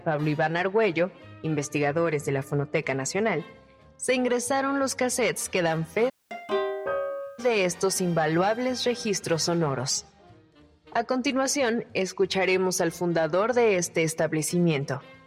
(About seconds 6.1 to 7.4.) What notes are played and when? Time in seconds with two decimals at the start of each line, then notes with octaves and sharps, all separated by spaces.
6.31 F5
6.49 D#4 G4 F#5 C6
6.86 C#5 D#6 G6